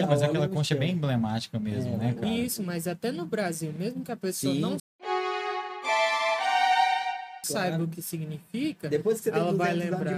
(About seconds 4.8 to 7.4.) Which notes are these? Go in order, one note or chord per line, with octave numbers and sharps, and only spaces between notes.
F#4 G#4
E5 A5 C6 D6
F#5 G5 A#5